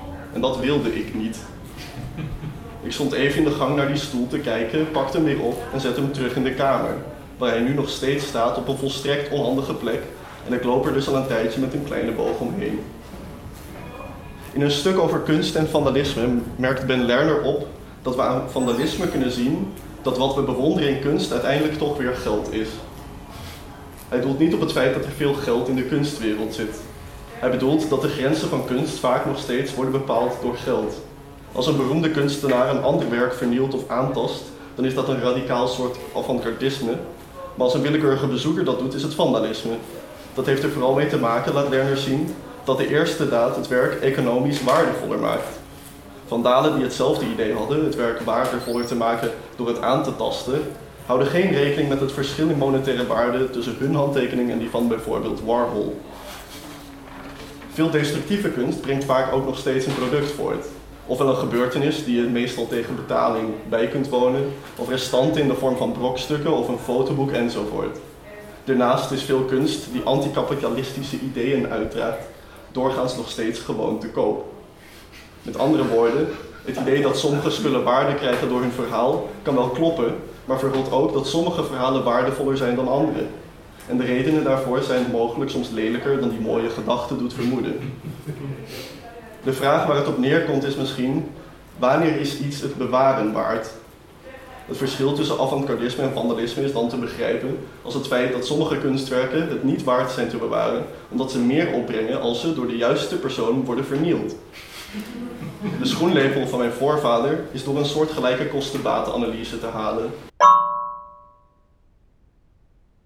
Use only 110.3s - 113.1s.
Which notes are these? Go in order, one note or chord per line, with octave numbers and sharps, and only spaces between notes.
D5 B5 C#6 E6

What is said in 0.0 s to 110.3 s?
En dat wilde ik niet. Ik stond even in de gang naar die stoel te kijken, pakte hem weer op en zette hem terug in de kamer, waar hij nu nog steeds staat op een volstrekt onhandige plek en ik loop er dus al een tijdje met een kleine boog omheen. In een stuk over kunst en vandalisme merkt Ben Lerner op dat we aan vandalisme kunnen zien dat wat we bewonderen in kunst uiteindelijk toch weer geld is. Hij doelt niet op het feit dat er veel geld in de kunstwereld zit. Hij bedoelt dat de grenzen van kunst vaak nog steeds worden bepaald door geld. Als een beroemde kunstenaar een ander werk vernielt of aantast, dan is dat een radicaal soort avant-gardisme. Maar als een willekeurige bezoeker dat doet, is het vandalisme. Dat heeft er vooral mee te maken, laat Lerner zien, dat de eerste daad het werk economisch waardevoller maakt. Vandalen die hetzelfde idee hadden, het werk waardevoller te maken door het aan te tasten, houden geen rekening met het verschil in monetaire waarde tussen hun handtekening en die van bijvoorbeeld Warhol. Veel destructieve kunst brengt vaak ook nog steeds een product voort. Ofwel een gebeurtenis die je meestal tegen betaling bij kunt wonen, of restanten in de vorm van brokstukken of een fotoboek enzovoort. Daarnaast is veel kunst die anticapitalistische ideeën uitdraagt, doorgaans nog steeds gewoon te koop. Met andere woorden, het idee dat sommige spullen waarde krijgen door hun verhaal kan wel kloppen, maar verhult ook dat sommige verhalen waardevoller zijn dan andere. En de redenen daarvoor zijn mogelijk soms lelijker dan die mooie gedachte doet vermoeden. De vraag waar het op neerkomt is misschien, wanneer is iets het bewaren waard? Het verschil tussen avant-gardisme en vandalisme is dan te begrijpen als het feit dat sommige kunstwerken het niet waard zijn te bewaren, omdat ze meer opbrengen als ze door de juiste persoon worden vernield. De schoenlepel van mijn voorvader is door een soortgelijke kostenbatenanalyse te halen.